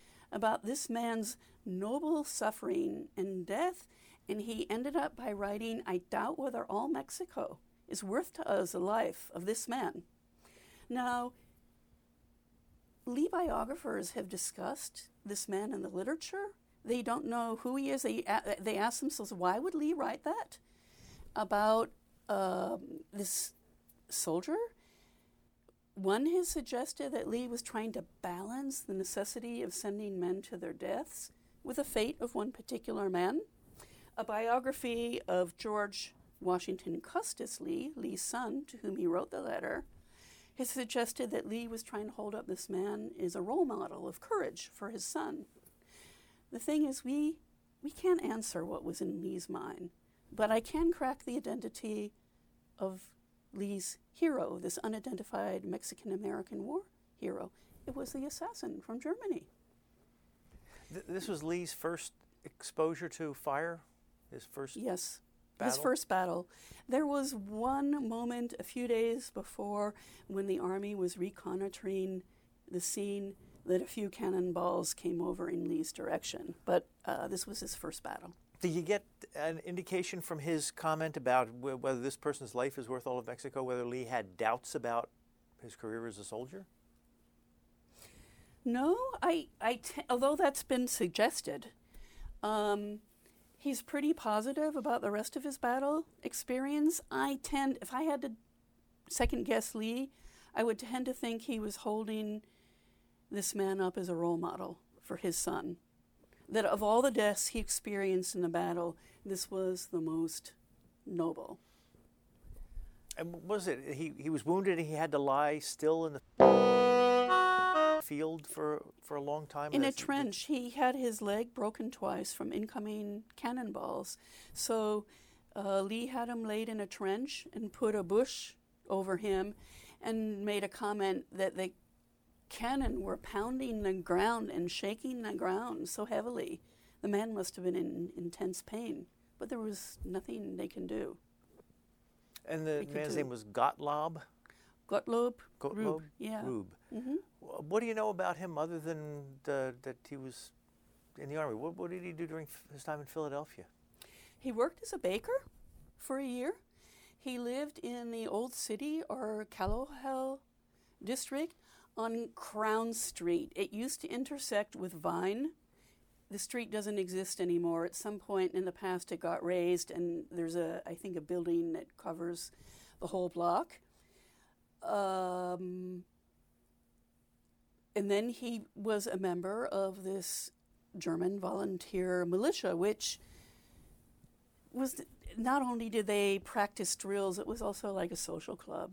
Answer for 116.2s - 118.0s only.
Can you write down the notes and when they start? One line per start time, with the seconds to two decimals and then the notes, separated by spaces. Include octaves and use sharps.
116.40 C2 B3
117.29 F#4
117.74 D#4